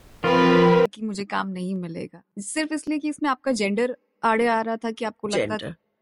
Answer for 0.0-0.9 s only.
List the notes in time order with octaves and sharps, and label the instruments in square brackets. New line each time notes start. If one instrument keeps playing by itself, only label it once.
[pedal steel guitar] F3 F4 [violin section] C4 B4 [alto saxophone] A#4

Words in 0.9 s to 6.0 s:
कि मुझे काम नहीं मिलेगा? सिर्फ़ इसलिए कि इसमें आपका जेंडर आड़े आ रहा था कि आपको लगता था।